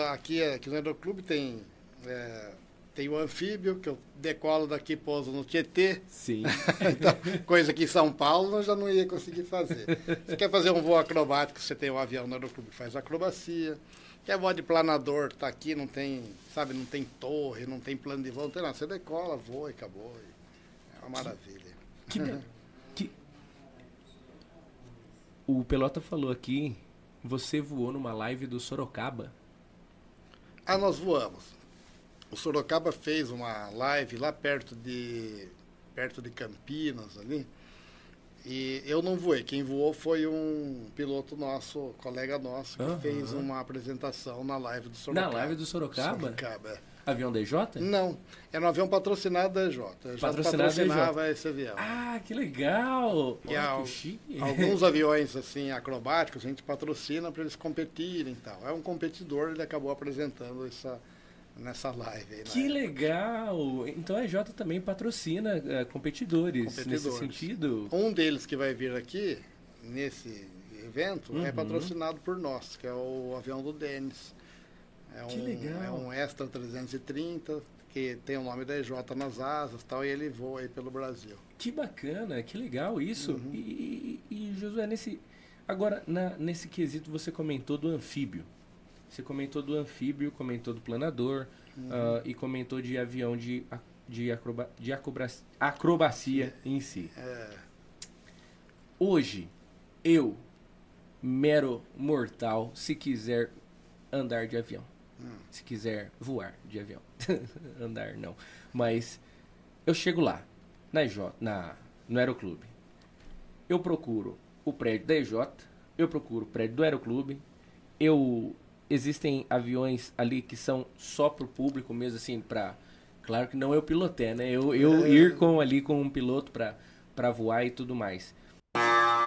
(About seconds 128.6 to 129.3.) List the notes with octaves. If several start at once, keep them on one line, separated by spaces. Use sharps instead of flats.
A#2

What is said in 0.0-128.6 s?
aqui, aqui no Aeroclube tem, é, tem o anfíbio, que eu decolo daqui e pouso no Tietê. Sim. então, coisa que em São Paulo nós já não ia conseguir fazer. Você quer fazer um voo acrobático, você tem um avião no aeroclube que faz acrobacia. Quer voar de planador, tá aqui, não tem, sabe, não tem torre, não tem plano de voo, não tem nada. Você decola, voa e acabou. É uma maravilha. Que, que... O Pelota falou aqui, você voou numa live do Sorocaba. Ah, nós voamos. O Sorocaba fez uma live lá perto de perto de Campinas ali. E eu não voei, quem voou foi um piloto nosso, colega nosso, que uhum. fez uma apresentação na live do Sorocaba. Na live do Sorocaba? Sorocaba. É. Avião da EJ? Não, era um avião patrocinado da EJ. Patrocinado patrocinava da esse avião. Ah, que legal! E Olha, que alguns aviões assim acrobáticos a gente patrocina para eles competirem e tal. É um competidor, ele acabou apresentando essa nessa live. Aí, que legal! Então a EJ também patrocina uh, competidores, competidores, nesse sentido. Um deles que vai vir aqui, nesse evento, é uhum. é patrocinado por nós, que é o avião do Denis. É que um, legal! É um Extra 330, que tem o nome da EJ nas asas tal, e ele voa aí pelo Brasil. Que bacana, que legal isso. Uhum. E, e, e, Josué, nesse, agora, na, nesse quesito você comentou do anfíbio. Você comentou do anfíbio, comentou do planador uhum. uh, e comentou de avião de, de, acroba, de acrobacia, acrobacia em si. É. Hoje, eu, mero mortal, se quiser andar de avião, hum. se quiser voar de avião, andar não, mas eu chego lá, na EJ, na, no Aeroclube, eu procuro o prédio da EJ, eu procuro o prédio do Aeroclube, eu existem aviões ali que são só para o público mesmo, assim, para... Claro que não eu pilotei, né? Eu, eu é. ir com ali com um piloto para voar e tudo mais.